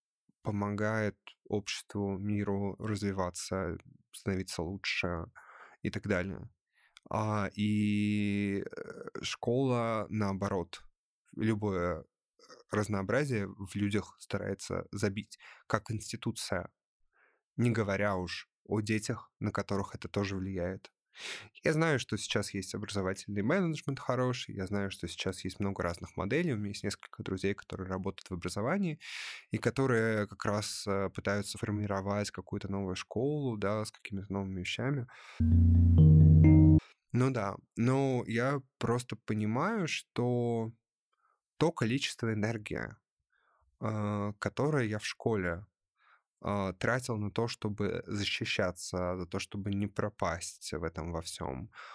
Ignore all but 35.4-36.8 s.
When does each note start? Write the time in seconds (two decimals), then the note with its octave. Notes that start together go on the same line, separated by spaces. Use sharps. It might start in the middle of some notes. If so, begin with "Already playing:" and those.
Already playing: F2 A#3
35.52 F2
35.74 F2
35.98 D#3
36.21 F2
36.44 D#4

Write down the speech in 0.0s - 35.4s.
помогает обществу, миру развиваться, становиться лучше и так далее. А, и э, школа, наоборот, любое разнообразие в людях старается забить, как институция, не говоря уж о детях, на которых это тоже влияет. Я знаю, что сейчас есть образовательный менеджмент хороший, я знаю, что сейчас есть много разных моделей, у меня есть несколько друзей, которые работают в образовании, и которые как раз э, пытаются формировать какую-то новую школу, да, с какими-то новыми вещами.